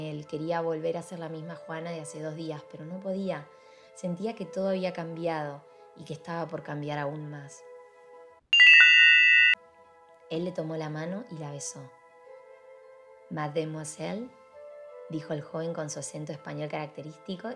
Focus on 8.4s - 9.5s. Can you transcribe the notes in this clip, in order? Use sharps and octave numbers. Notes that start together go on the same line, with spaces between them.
F7
B6
E7
A#6
F#6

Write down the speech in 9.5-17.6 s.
Él le tomó la mano y la besó. Mademoiselle, dijo el joven con su acento español característico